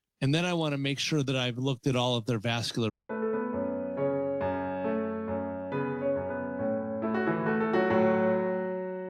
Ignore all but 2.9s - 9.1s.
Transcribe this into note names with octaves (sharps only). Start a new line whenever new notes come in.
A3 B4
A4
B3 B4
F#2
C#3 C#4 C#5
F#2
A3
F#2
C#3 B3 B4
C#4 C#5
F#2
B3 B4
A2 C#4
A3 E4
F#4
E3 E4
A3 F#4
A4
F#3 F#4
A2 F#3 F#4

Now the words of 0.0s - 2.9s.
And then I want to make sure that I've looked at all of their vascular